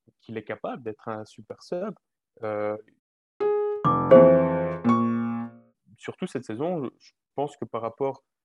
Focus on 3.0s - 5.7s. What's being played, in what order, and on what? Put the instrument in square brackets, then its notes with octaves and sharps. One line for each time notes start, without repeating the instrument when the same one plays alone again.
[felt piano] G#4
[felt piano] F1 [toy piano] D6
[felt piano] F2 E3 [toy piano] G#4 C5
[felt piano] A#2 C#6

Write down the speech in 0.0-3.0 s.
qu'il est capable d'être un super sub. Euh,